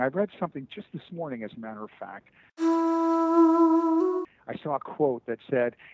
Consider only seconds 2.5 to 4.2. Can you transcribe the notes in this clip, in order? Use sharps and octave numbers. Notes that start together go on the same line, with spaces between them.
E4
F#4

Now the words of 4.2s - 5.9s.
I saw a quote that said,